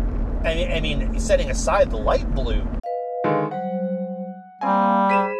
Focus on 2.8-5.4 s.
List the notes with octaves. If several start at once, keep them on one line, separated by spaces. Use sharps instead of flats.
B4 D#5 F5
D3 D#3 G#3
F#3 G3 C5 F#5
G3 A#3 C4 F5 G#5
G#4 C5 B5 B6 D#7 E7